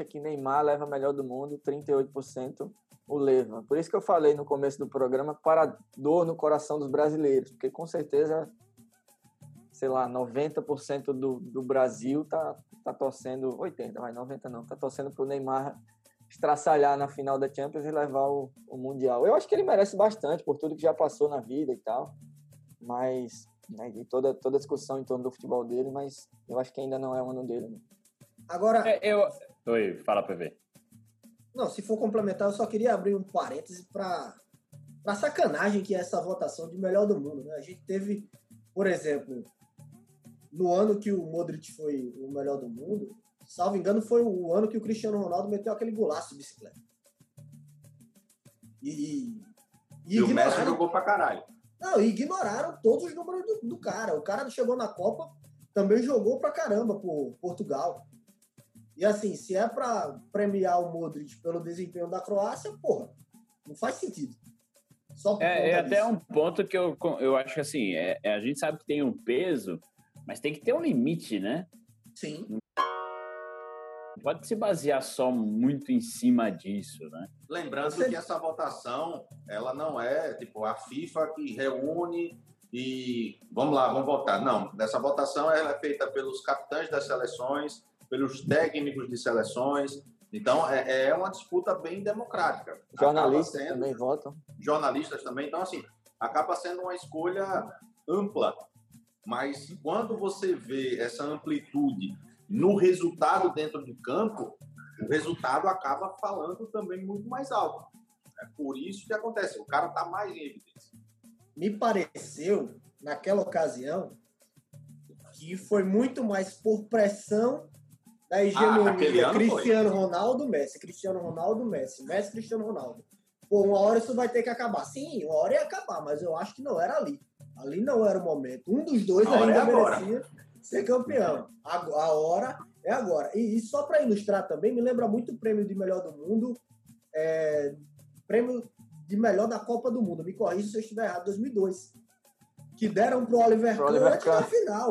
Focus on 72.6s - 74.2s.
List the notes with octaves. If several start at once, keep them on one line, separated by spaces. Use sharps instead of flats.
F#4 A#4 C#5 D#5 C6 C#6